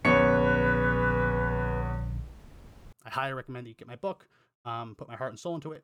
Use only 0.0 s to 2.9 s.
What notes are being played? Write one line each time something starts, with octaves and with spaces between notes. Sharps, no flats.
A#1 E2 D3 C#4 B4 C#5 C#7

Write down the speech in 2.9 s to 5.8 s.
I highly recommend that you get my book, um, put my heart and soul into it.